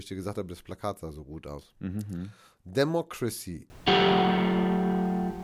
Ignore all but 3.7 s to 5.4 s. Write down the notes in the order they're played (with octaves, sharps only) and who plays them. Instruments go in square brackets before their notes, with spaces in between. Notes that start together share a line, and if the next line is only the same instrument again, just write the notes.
[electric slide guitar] F#3 A3 F4 G4 F#5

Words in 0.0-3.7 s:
ich dir gesagt habe, das Plakat sah so gut aus. Democracy